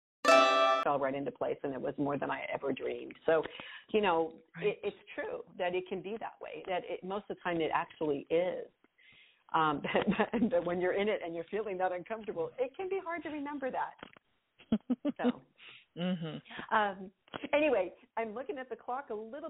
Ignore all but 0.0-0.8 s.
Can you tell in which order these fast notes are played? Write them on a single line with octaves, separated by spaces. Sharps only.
D5 E5 G4